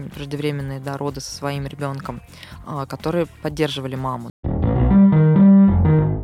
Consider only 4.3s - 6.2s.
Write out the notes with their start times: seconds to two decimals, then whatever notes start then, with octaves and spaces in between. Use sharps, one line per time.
4.44 D#1
4.62 A1
4.76 B1
4.90 G3
5.12 D#3
5.36 G3
5.68 F1
5.85 D#3
5.98 G#1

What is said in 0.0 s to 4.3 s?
преждевременные да, роды со своим ребенком, а, которые поддерживали маму,